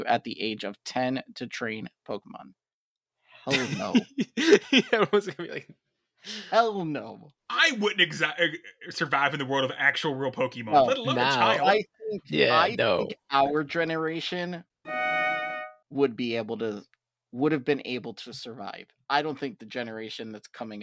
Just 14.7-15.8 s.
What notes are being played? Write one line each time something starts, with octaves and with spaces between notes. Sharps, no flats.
D#5 F#5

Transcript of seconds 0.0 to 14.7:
at the age of ten to train Pokemon. Hell no. Everyone's gonna be like, Hell no. I wouldn't exa- uh, survive in the world of actual real Pokemon, No, let alone now. a child. I think Yeah, I no. think our generation